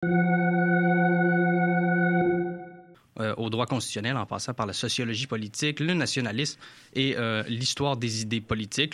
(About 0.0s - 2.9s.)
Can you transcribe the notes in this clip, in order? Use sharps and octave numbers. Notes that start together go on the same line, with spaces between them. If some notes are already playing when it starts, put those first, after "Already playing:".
F3 F#5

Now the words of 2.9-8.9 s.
au droit constitutionnel en passant par la sociologie politique, le nationalisme et l'histoire des idées politiques.